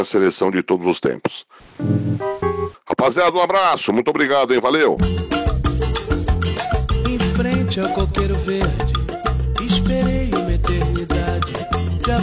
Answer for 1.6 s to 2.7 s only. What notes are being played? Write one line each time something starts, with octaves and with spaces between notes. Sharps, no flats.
G#2 B2 E3 D4
G4 D#5 B5
F2 G4 G#4 C#6